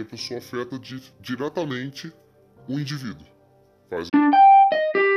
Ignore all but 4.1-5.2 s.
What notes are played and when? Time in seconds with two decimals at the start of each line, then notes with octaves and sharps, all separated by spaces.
4.14 D4
4.33 G5
4.72 D#5
4.95 G4